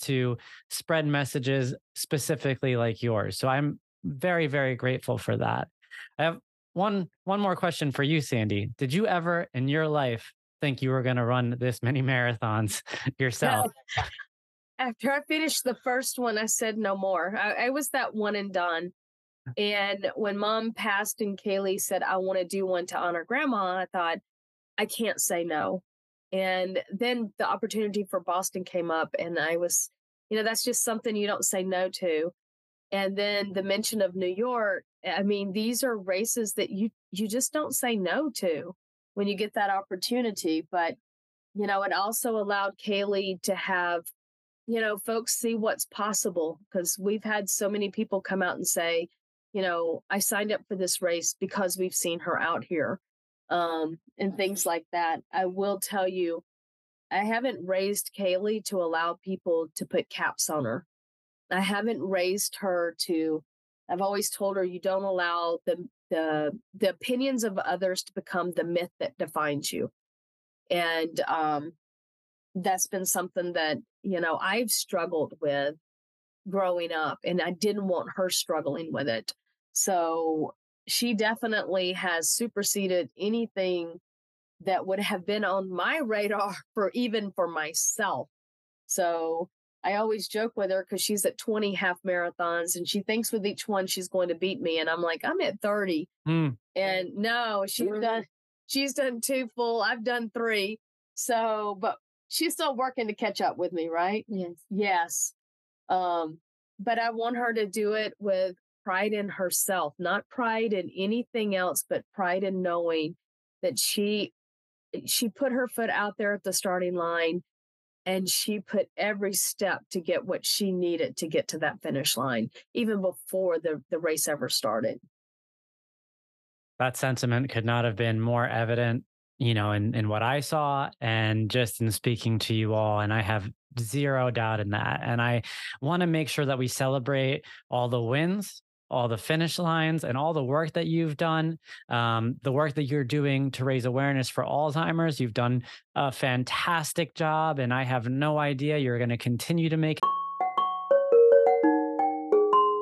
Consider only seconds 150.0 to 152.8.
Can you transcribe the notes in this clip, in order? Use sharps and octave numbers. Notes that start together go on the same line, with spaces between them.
C#6
F#5
C#6
C#5
A#4
C#5
F#5
D#4
G5
G#4
C6